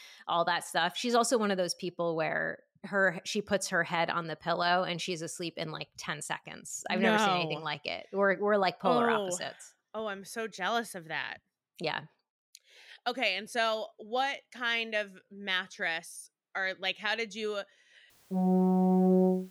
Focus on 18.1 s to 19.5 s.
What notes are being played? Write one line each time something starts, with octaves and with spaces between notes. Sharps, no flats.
F#3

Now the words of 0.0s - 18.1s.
all that stuff. She's also one of those people where her she puts her head on the pillow and she's asleep in like 10 seconds. I've no. never seen anything like it. We're we're like polar oh. opposites. Oh, I'm so jealous of that. Yeah. Okay, and so what kind of mattress or like how did you